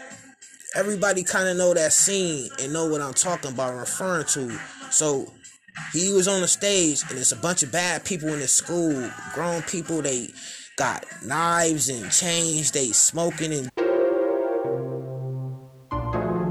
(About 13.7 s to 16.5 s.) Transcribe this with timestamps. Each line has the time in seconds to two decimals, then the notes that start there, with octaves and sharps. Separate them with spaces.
13.77 E4 F4 G4 A#4 C5 C#5
14.64 C3
15.91 B1 A#2 D4 C6
16.13 D#3 F3 A3 F4 F#4 G#4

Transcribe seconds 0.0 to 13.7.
Everybody kind of know that scene and know what I'm talking about, referring to. So he was on the stage and it's a bunch of bad people in the school, grown people. They got knives and chains. They smoking and